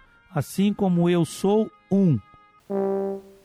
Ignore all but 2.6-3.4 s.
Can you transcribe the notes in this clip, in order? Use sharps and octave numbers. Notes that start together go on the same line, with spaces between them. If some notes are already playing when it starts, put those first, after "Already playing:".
G3